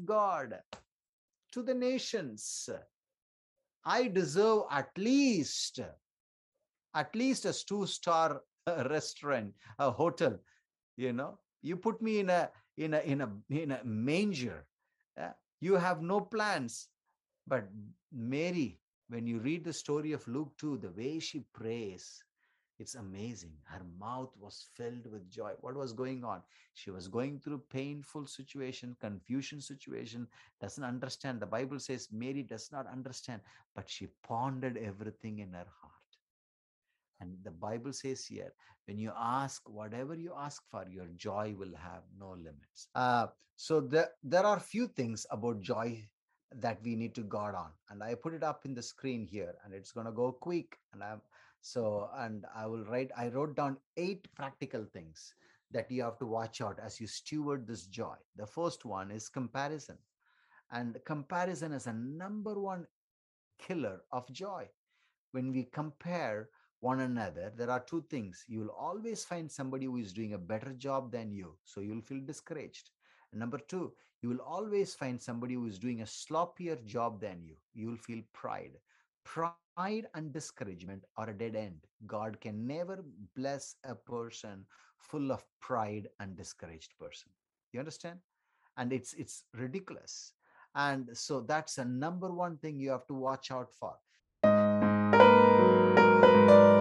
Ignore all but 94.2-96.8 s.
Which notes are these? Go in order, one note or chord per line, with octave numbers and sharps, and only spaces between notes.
G#2 D#5
G#2
A#4
A#3 B4
F#3
G#2 A#4
B4
G#2
D5